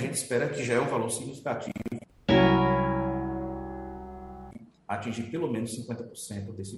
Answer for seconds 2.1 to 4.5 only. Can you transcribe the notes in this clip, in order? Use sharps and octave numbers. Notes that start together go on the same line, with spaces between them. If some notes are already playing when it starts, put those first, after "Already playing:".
C2 F#3 C#4 E4 A#4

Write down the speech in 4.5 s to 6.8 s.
atingir pelo menos 50% desse